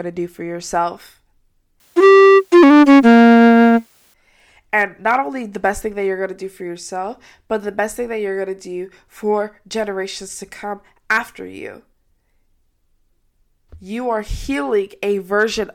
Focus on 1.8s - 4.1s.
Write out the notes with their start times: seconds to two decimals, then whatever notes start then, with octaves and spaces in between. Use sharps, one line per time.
1.97 F4
2.01 G4
2.52 F4
2.63 C#4
2.70 D4
2.87 C#4
3.03 A#3